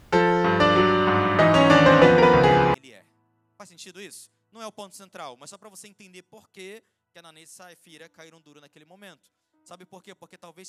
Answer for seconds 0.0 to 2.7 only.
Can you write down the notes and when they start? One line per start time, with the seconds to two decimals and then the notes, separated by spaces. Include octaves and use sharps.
0.12 F3 A4
0.44 G2
0.60 D4 D5
0.76 F#3
1.07 G#2
1.39 E3 D#4 D#5
1.54 C#4 C#5
1.70 D#2 D4 D5
1.86 C4 C5
2.01 F3 B3 B4
2.18 A#4
2.22 B3 B4
2.33 C#2
2.44 G#4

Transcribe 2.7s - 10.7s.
ele é. Faz sentido isso? Não é o ponto central, mas só para você entender por que que Ananias e Safira caíram duro naquele momento. Sabe por quê? Porque talvez